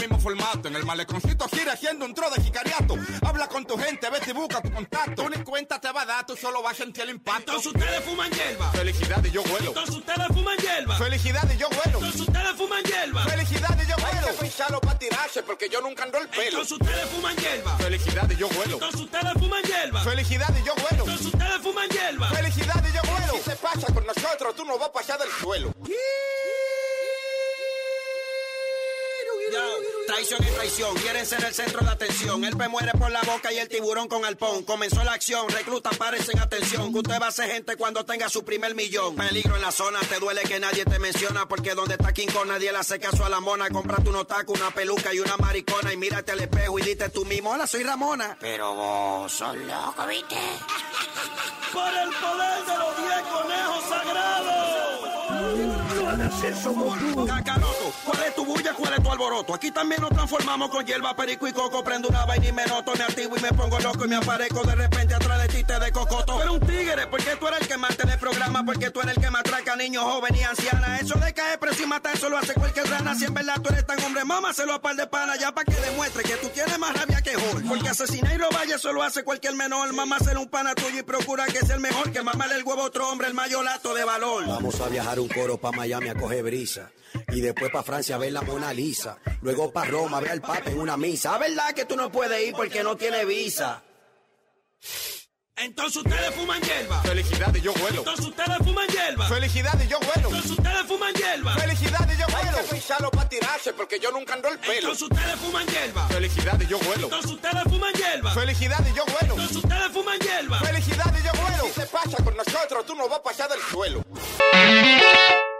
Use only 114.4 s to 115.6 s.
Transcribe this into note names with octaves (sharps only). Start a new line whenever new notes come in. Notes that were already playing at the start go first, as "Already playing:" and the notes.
Already playing: A4 C#5
F#3
G#3
A3
C4
F#4 A4 C#5
F#4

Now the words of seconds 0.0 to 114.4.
mismo formato. En el maleconcito sigue haciendo un tro de sicariato. Habla con tu gente, vete y busca tu contacto. Tú ni cuenta te va a dar, tú solo vas a sentir el impacto. Entonces ustedes fuman hierba. Felicidad y yo vuelo. Entonces ustedes fuman hierba. Felicidad y yo vuelo. Entonces ustedes fuman hierba. Felicidad y yo vuelo. Hay que pensarlo para tirarse porque yo nunca ando el pelo. Entonces ustedes fuman hierba. Felicidad y yo vuelo. Entonces ustedes fuman hierba. Felicidad y yo vuelo. Entonces ustedes fuman hierba. Felicidad y yo vuelo. Si te pasa con nosotros, tú no vas a pasar del suelo. Traición y traición, quieren ser el centro de atención. El pe muere por la boca y el tiburón con alpón. Comenzó la acción, reclutas parecen atención. Que usted va a ser gente cuando tenga su primer millón. Peligro en la zona, te duele que nadie te menciona. Porque donde está King Kong nadie le hace caso a la mona. Comprate un otaku, una peluca y una maricona. Y mírate al espejo y dite tú mismo, hola, soy Ramona. Pero vos sos loco, ¿viste? Por el poder de los diez conejos sagrados. Cacaroto, ¿cuál es tu bulla? ¿Cuál es tu alboroto? Aquí también nos transformamos con hierba, perico y coco. Prendo una vaina y me noto, me activo y me pongo loco y me aparezco de repente atrás de ti te de cocoto. Eres un tigre, porque tú eres el que mantiene el programa, porque tú eres el que me atraca niños jóvenes y ancianas. Eso de caer preso y matar, eso lo hace cualquier rana. Si en verdad tú eres tan hombre, mámaselo a par de pana ya para que demuestre que tú tienes más rabia que Hulk. Porque asesinar y robar, eso lo hace cualquier menor. Mamáselo un pana tuyo y procura que sea el mejor. Que mamarle el huevo a otro hombre, el mayolato de valor. Vamos a viajar un coro pa' Miami a coger brisa. Y después pa' Francia a ver la Mona Lisa. Luego pa' Roma a ver al Papa en una misa. ¿A verdad que tú no puedes ir porque no tienes visa? Entonces ustedes fuman hierba. Felicidad y yo vuelo. Entonces ustedes fuman hierba. Felicidad y yo vuelo. Entonces ustedes fuman hierba. Felicidad y yo vuelo. Hay que pensarlo para tirarse porque yo nunca ando el pelo. Entonces ustedes fuman hierba. Felicidad y yo vuelo. Entonces ustedes fuman hierba. Felicidad y yo vuelo. Entonces ustedes fuman hierba. Felicidad y yo vuelo. Si te pasa con nosotros, tú no vas a pasar del suelo.